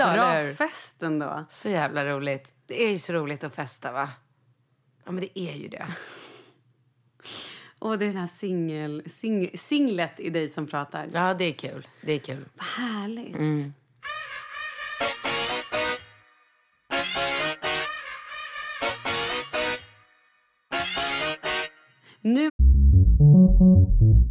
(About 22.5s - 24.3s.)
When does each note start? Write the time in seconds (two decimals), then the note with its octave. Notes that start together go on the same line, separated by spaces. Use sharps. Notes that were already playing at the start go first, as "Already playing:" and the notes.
22.59 C2
22.73 C#2
22.93 F#2
23.05 A1
23.20 D3
23.34 F#3
23.48 F1
23.60 F#3
23.75 F#2
23.89 D#1
24.01 A2
24.12 A#1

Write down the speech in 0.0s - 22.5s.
dag, eller Bra hur? fest ändå. Så jävla roligt. Det är ju så roligt att festa va? Ja men det är ju det. Och det är den här singel, sing, singlet i dig som pratar. Ja det är kul. Det är kul. Vad härligt. Nu